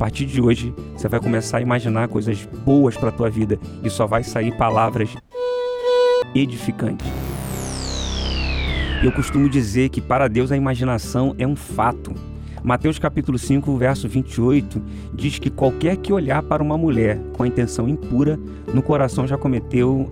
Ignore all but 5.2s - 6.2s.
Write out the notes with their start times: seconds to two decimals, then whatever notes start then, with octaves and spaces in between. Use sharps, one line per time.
5.34 B4
5.83 B4